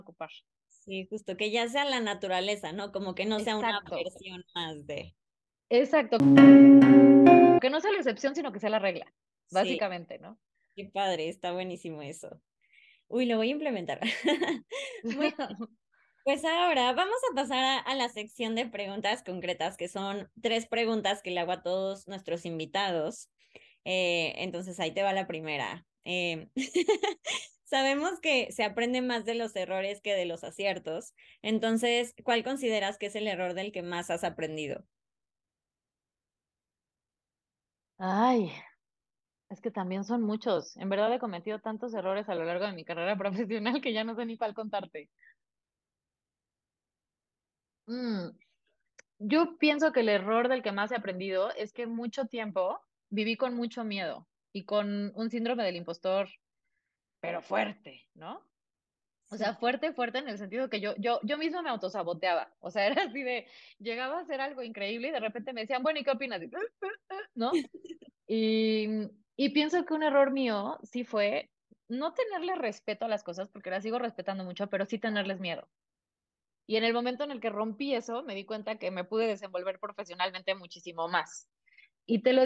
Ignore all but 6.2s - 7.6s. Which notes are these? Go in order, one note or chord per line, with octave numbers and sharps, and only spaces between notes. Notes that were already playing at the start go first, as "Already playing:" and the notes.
Already playing: C#3
C3 C#4
C3 C#4
C3 F4